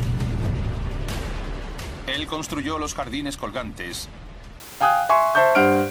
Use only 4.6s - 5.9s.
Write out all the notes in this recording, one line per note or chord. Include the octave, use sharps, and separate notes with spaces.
F5 G5 G#5 D#6 F#6
E5 G#5 C6 C#6
C5 E5 A5 C#6 G6
G2 C5 F#5 F6 D7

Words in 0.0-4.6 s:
Él construyó los jardines colgantes